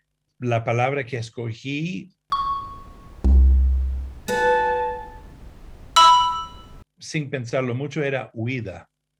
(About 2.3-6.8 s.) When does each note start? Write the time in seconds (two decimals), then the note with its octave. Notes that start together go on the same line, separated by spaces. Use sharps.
2.32 C#6
3.24 C2
4.28 F#4 B4 F#5 G#5 A5
5.96 B5 E6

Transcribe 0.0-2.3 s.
la palabra que escogí